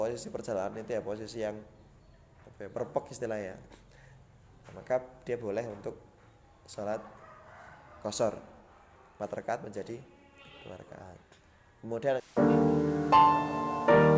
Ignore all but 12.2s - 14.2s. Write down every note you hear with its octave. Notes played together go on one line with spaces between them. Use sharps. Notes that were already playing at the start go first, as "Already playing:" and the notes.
D#2 D3 G3 A#3
A5 C6
D#2 D#3 G3 A#4 D5